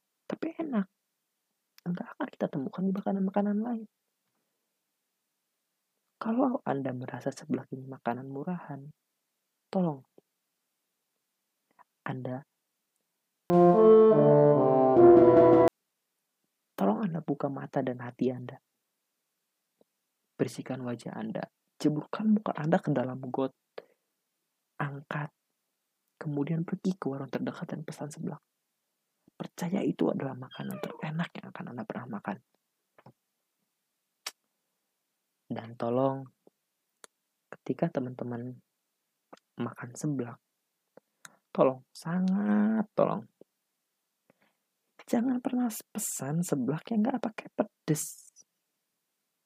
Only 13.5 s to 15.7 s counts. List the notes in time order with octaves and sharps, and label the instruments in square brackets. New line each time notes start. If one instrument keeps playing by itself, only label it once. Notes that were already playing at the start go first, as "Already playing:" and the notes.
Already playing: [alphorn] F3
A3
D3
C3
[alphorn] B2 [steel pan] F4
[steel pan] E4
E4
E4